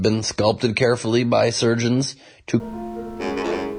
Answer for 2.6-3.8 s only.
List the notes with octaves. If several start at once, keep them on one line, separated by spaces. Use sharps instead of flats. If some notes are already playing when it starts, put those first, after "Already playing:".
Already playing: A3 A#4
F4
A#4
F#2 G#3
F#2
F2 E4
F#2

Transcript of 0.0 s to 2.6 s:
been sculpted carefully by surgeons to